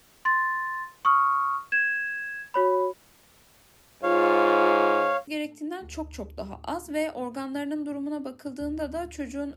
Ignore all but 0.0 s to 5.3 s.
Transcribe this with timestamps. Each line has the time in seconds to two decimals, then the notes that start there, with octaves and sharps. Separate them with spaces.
0.25 C6 A6
1.05 C#6 D#6 F6
1.72 G#6 E7
2.54 F#4 C#5 B5
4.03 G#2 F4 C#5 F5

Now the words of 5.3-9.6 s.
gerektiğinden çok çok daha az ve organlarının durumuna bakıldığında da çocuğun